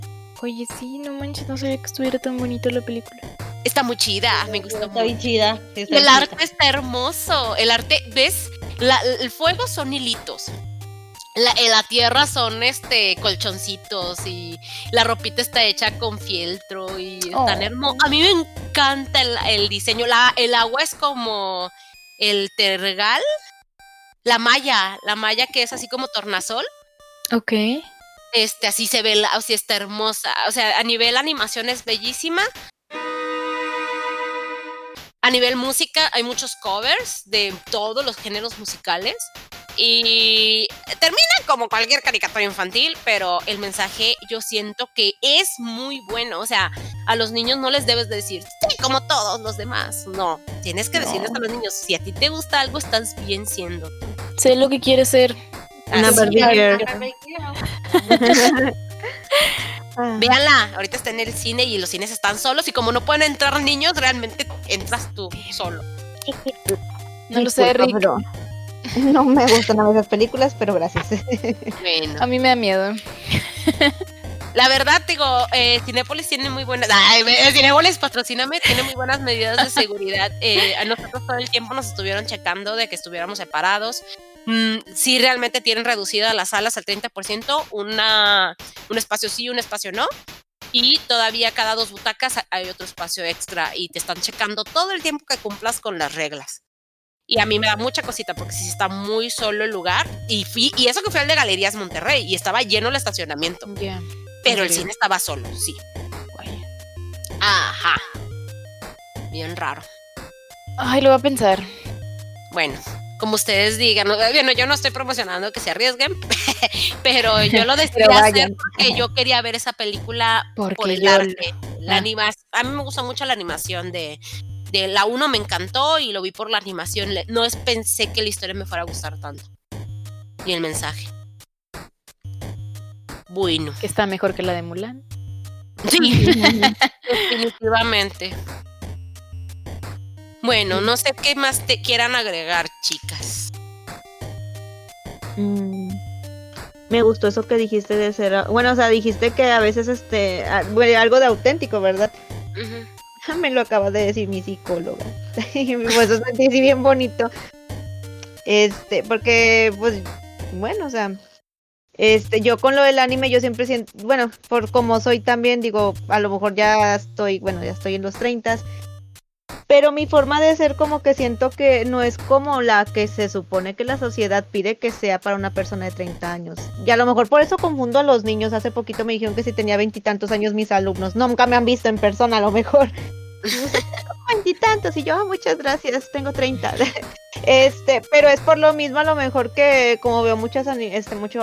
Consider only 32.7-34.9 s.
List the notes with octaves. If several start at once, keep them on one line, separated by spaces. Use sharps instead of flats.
D#4 B4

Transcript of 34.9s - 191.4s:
A nivel música hay muchos covers de todos los géneros musicales. Y termina como cualquier caricatura infantil, pero el mensaje yo siento que es muy bueno. O sea, a los niños no les debes decir, como todos los demás. No, tienes que decirles a los niños, si a ti te gusta algo, estás bien siendo. Sé lo que quieres ser. Una Ah. Véanla, ahorita está en el cine y los cines están solos y como no pueden entrar niños, realmente entras tú solo. No lo sé, Rick. no me gustan a esas películas, pero gracias. A mí me da miedo. La verdad, digo, eh, Cinépolis tiene muy buenas. Ay, Cinépolis, patrocíname, tiene muy buenas medidas de seguridad. Eh, a nosotros todo el tiempo nos estuvieron checando de que estuviéramos separados. Mm, sí realmente tienen reducidas las salas al 30%, una, un espacio sí, un espacio no. Y todavía cada dos butacas hay otro espacio extra y te están checando todo el tiempo que cumplas con las reglas. Y a mí me da mucha cosita porque si está muy solo el lugar. Y, y eso que fue al de Galerías Monterrey y estaba lleno el estacionamiento. Pero el cine estaba solo, sí. Ajá. Bien raro. Ay, lo voy a pensar. Bueno, como ustedes digan. Bueno, yo no estoy promocionando que se arriesguen, pero yo lo decidí hacer porque yo quería ver esa película por el arte. La ah. a mí me gusta mucho la animación de, de la 1 me encantó y lo vi por la animación. No es, pensé que la historia me fuera a gustar tanto. Y el mensaje. Bueno. Que está mejor que la de Mulan. Sí, definitivamente. Bueno, no sé qué más te quieran agregar, chicas. Mm, me gustó eso que dijiste de ser, bueno, o sea, dijiste que a veces este, algo de auténtico, ¿verdad? Me lo acaba de decir mi psicóloga. y pues eso sentí bien bonito. Este, porque, pues, bueno, o sea, este, yo con lo del anime, yo siempre siento, bueno, por como soy también, digo, a lo mejor ya estoy, bueno, ya estoy en los 30 pero mi forma de ser como que siento que no es como la que se supone que la sociedad pide que sea para una persona de 30 años. Y a lo mejor por eso confundo a los niños. Hace poquito me dijeron que si tenía veintitantos años mis alumnos. Nunca me han visto en persona a lo mejor. Veintitantos y yo, ah, muchas gracias, tengo 30. Este, pero es por lo mismo a lo mejor que como veo muchas este mucho